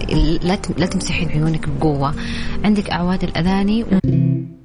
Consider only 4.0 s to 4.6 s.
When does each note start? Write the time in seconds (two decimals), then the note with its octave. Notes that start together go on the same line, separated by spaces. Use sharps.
4.04 C3
4.08 F3
4.12 E3